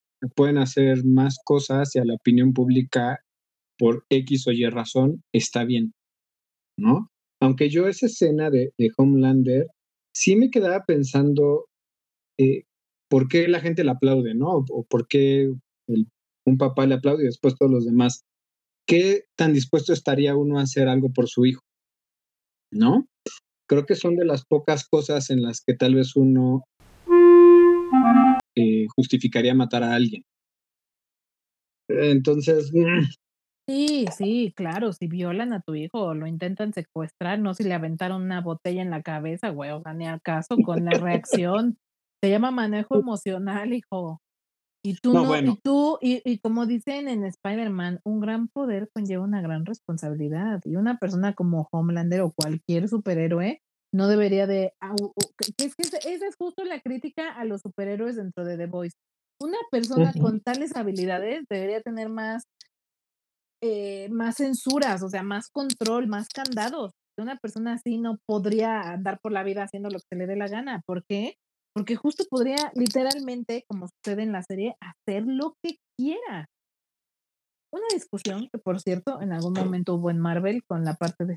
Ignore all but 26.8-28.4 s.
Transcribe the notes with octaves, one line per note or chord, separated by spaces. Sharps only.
F4
C4
A#3
C4
C4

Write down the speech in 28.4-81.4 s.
eh, justificaría matar a alguien. Entonces, mm. Sí, sí, claro, si violan a tu hijo o lo intentan secuestrar, no si le aventaron una botella en la cabeza, güey, o sea, ni al caso con la reacción. Se llama manejo emocional, hijo. Y tú no, y tú, y, y, como dicen en Spider-Man, un gran poder conlleva una gran responsabilidad. Y una persona como Homelander o cualquier superhéroe no debería de. Es que esa es justo la crítica a los superhéroes dentro de The Voice. Una persona con tales habilidades debería tener más eh, más censuras, o sea, más control, más candados. Una persona así no podría andar por la vida haciendo lo que se le dé la gana. ¿Por qué? Porque justo podría literalmente, como sucede en la serie, hacer lo que quiera. Una discusión que, por cierto, en algún momento hubo en Marvel con la parte de